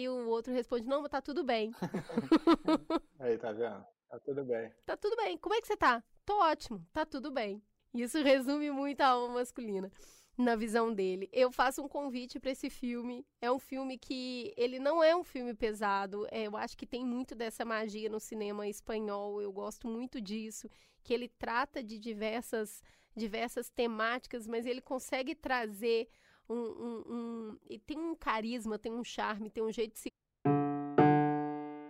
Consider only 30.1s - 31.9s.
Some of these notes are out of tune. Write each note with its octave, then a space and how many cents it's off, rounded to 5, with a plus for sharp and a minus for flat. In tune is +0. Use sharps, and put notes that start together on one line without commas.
D3 -40
D3 +15